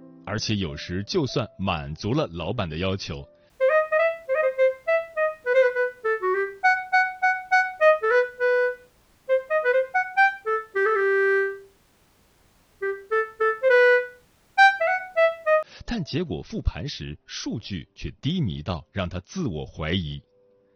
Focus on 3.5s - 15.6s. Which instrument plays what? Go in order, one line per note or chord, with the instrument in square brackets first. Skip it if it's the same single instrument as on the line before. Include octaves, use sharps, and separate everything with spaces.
[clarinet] C5
D#5
D#5
E5
C5
D#5
C5
C5
E5
D#5
B4
C5
B4
B4
A4
F#4
G4
F#5
F#5
F#5
F#5
D#5
A4
B4
B4
C5
D#5
B4
C5
F#5
G5
A4
G4
A4
G4
G4
A4
A4
C5
B4
G5
E5
F#5
E5
D#5